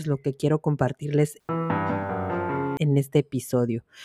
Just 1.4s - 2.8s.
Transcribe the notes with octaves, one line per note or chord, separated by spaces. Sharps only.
E3
G2
G2
F#2
F3
C#3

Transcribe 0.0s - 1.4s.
es lo que quiero compartirles